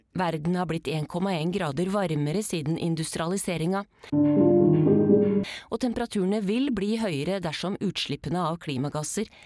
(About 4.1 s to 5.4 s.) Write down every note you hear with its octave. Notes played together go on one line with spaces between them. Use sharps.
D3
G3 D4 F4
D#3
G#3 D#4 G4
G3